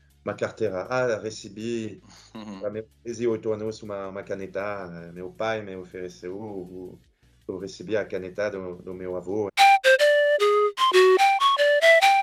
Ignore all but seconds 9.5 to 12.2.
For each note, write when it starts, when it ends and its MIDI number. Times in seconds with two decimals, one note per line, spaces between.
9.58 9.75 79
9.84 9.95 72
9.99 10.36 74
10.40 10.66 68
10.79 10.90 84
10.93 11.16 66
11.18 11.37 79
11.40 11.55 85
11.58 11.79 74
11.81 12.01 76
12.01 12.20 79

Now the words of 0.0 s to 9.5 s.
uma carteira. Ah, recebi há meus 18 anos uma, uma caneta. Meu pai me ofereceu. Eu recebi a caneta do, do meu avô.